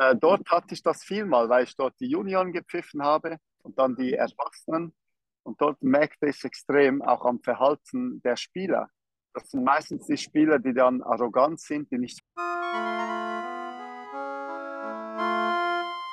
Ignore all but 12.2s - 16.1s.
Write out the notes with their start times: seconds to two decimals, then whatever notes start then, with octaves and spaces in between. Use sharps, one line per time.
12.38 F4 D#6
12.62 C#6
12.73 A3 B5
12.85 C6
12.99 A#5
13.08 F4 B5
13.42 B3
13.78 G#4
14.13 C#4
14.48 E4
14.82 A3
15.18 F4 C6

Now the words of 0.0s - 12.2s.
äh, dort hatte ich das vielmal, weil ich dort die Junioren gepfiffen habe und dann die Erwachsenen. Und dort merkte ich extrem auch am Verhalten der Spieler das sind meistens die Spieler, die dann arrogant sind, die nicht